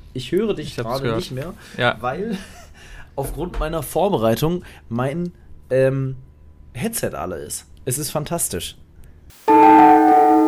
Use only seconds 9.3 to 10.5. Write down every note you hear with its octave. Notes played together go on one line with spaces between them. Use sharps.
D#4 A4 A5
G5
F#5
D#4 A4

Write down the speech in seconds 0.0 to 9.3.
Ich höre dich gerade nicht mehr, ja. weil aufgrund meiner Vorbereitung mein ähm, Headset alle ist. Es ist fantastisch.